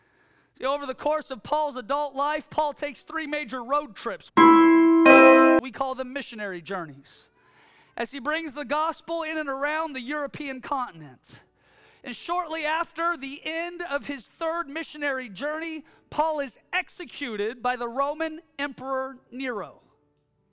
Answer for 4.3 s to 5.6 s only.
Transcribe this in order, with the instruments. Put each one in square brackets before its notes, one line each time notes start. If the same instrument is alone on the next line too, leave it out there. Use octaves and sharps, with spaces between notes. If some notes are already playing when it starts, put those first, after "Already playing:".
[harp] E4 [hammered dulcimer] C6
[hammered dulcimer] C4 E5 [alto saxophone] D#5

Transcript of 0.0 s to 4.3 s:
Over the course of Paul's adult life, Paul takes three major road trips.